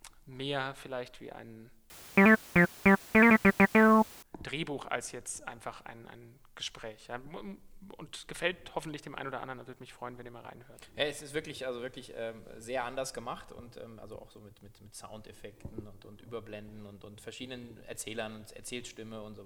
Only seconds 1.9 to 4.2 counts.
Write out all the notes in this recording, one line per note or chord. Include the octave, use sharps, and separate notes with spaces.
G3
A3
F3
G3
A3
A#3
A3
G3
G3
A3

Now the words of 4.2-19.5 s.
Drehbuch als jetzt einfach ein, ein Gespräch. Ja. Und gefällt hoffentlich dem einen oder anderen und würde mich freuen, wenn ihr mal reinhört. Ja, es ist wirklich, also wirklich ähm, sehr anders gemacht und ähm, also auch so mit, mit, mit Soundeffekten und, und Überblenden und, und verschiedenen Erzählern und Erzählstimme und so